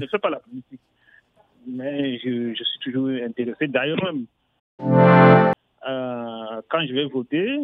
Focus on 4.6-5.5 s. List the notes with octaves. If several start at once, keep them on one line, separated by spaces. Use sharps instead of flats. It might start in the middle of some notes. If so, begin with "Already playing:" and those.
C3 F3 A3 C4 D4